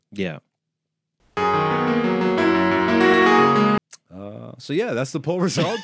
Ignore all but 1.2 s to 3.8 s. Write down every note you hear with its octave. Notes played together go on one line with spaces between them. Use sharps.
F#2 G#4
D#3
B3
A#3
F#3
F#3
F#2 E4
F#2
F#2
A#3 E4
F#4
A#3
F#4
A#3 G#4
C#3 G#4
G#3